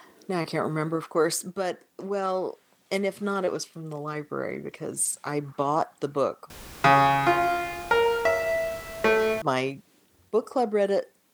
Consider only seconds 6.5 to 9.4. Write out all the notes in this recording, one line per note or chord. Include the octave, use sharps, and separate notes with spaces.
C#3
F4
A#4
E5
A3